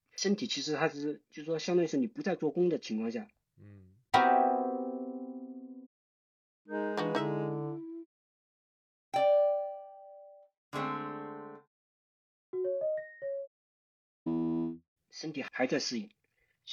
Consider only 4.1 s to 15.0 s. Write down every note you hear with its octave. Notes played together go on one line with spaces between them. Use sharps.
B3 C4 E4 F#4 G4 A#4
G#3 D#4 A#4 D#6 G6
E3 F3 D4 D#4 F#4 B4
D3 D#4 E4 E5
D5 G5
D3 G#3 A3 C4
F#4
C#5
D#5
A#6
C#5
E2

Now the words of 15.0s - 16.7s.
身体还在适应。